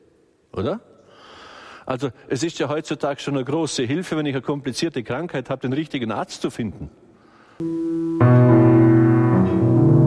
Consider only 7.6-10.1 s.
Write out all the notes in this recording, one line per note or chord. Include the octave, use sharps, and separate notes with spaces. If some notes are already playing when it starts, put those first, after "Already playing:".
Already playing: E3
B2
A2
F#2
A2
B2
D3
B2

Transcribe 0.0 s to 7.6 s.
Oder? Also es ist ja heutzutage schon eine große Hilfe, wenn ich eine komplizierte Krankheit habe, den richtigen Arzt zu finden,